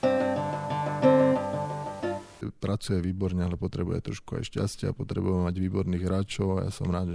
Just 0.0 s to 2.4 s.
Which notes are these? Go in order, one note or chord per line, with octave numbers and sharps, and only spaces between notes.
G2 C4
G2
D3
G2
D3
G2
D3 C4
G2
G2
D3
G2
G2
G2 F4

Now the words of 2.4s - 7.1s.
pracuje výborne, ale potrebuje trošku aj šťastia, potrebuje mať výborných hráčov a ja som rád,